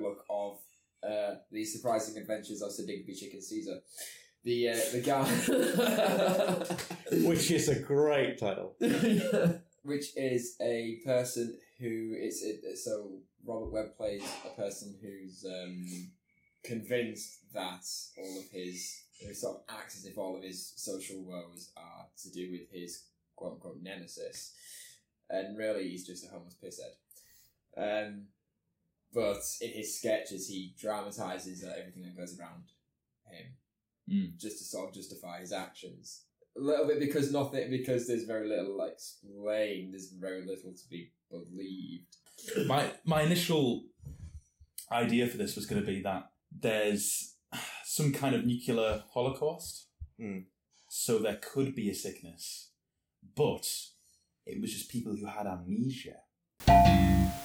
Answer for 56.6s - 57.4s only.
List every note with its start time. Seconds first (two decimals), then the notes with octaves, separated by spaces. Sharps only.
56.67 B1 C#4 F5 A5
56.85 C2 F#2 E3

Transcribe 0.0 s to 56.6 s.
book of uh, the surprising adventures of Sir Digby Chicken Caesar. The uh, the guy, Which is a great title. which is a person who is it, so Robert Webb plays a person who's um, convinced that all of his who sort of acts as if all of his social woes are to do with his quote unquote nemesis, and really he's just a homeless pisshead. Um, but in his sketches, he dramatizes uh, everything that goes around him, Mm. just to sort of justify his actions. A little bit because nothing, because there's very little like explained. There's very little to be believed. My, my initial idea for this was going to be that there's some kind of nuclear holocaust. Mm. So there could be a sickness, but it was just people who had amnesia